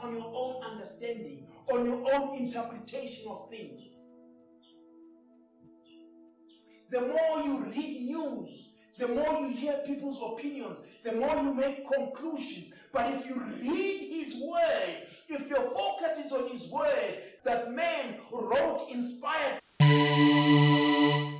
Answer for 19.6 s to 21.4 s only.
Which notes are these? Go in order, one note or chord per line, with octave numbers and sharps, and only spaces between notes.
D3 B5